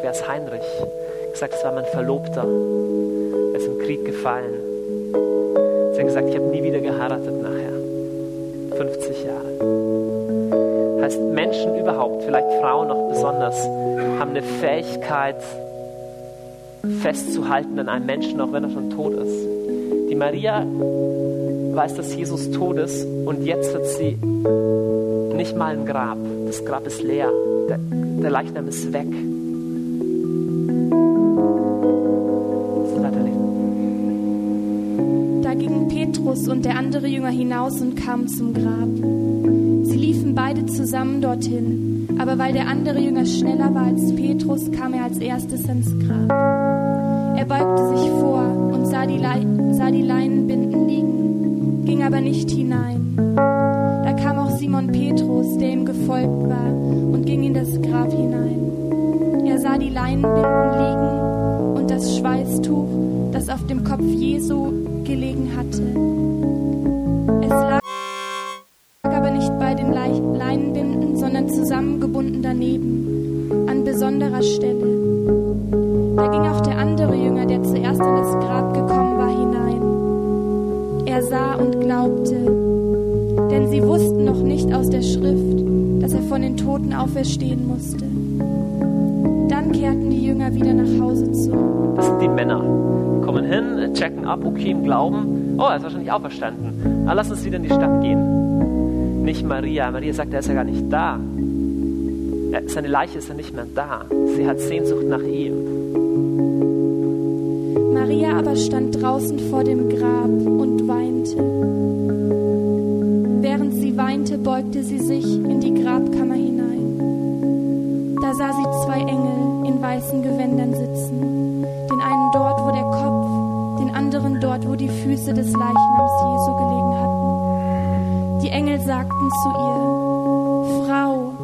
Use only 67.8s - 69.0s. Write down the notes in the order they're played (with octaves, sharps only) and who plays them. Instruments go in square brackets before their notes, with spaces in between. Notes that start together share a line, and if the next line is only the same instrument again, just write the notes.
[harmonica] G3 C5 C#6